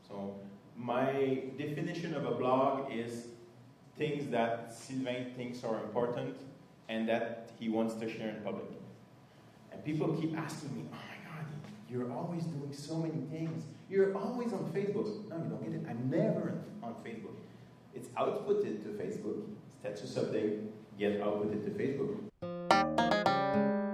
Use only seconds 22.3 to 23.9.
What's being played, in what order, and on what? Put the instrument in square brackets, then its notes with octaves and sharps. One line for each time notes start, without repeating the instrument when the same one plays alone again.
[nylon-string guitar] F3
[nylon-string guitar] D#2 [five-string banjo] G3
[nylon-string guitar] F3 [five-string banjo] A#3
[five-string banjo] G#3
[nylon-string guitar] C#3 [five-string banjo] G3
[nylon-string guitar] G#3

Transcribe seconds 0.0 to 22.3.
So my definition of a blog is things that Sylvain thinks are important and that he wants to share in public. And people keep asking me, oh my God, you're always doing so many things. You're always on Facebook. No, you don't get it. I'm never on Facebook. It's outputted to Facebook. Status update, get outputted to Facebook.